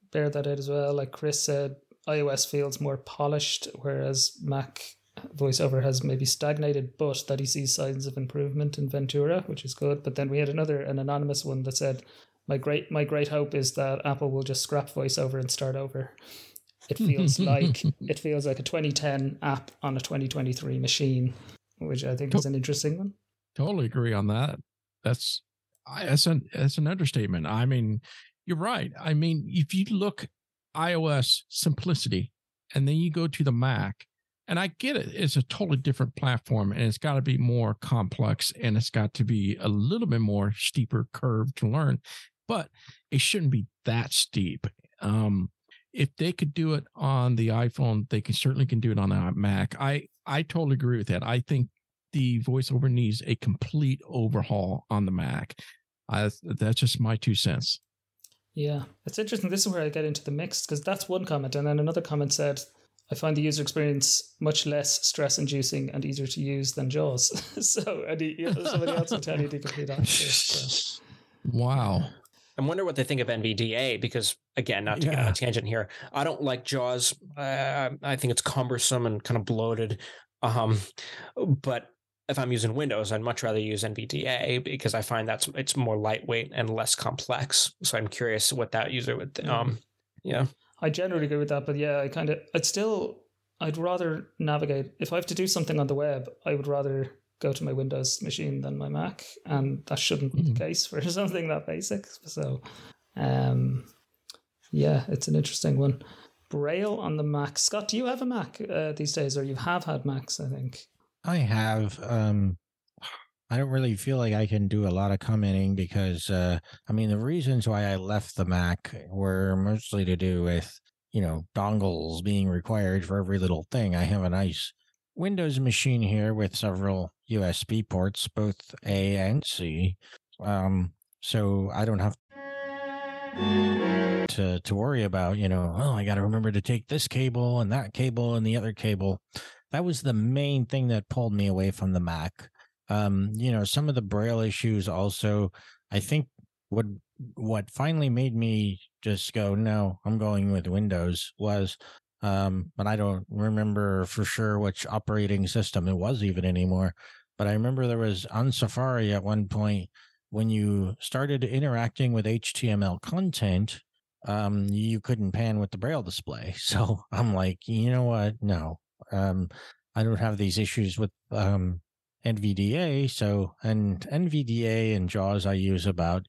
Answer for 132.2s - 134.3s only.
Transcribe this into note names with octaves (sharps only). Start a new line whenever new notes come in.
C#4
G2 G#3 A#3 F#4 A5
F#3 C#4 E4 F#4 A#4 C5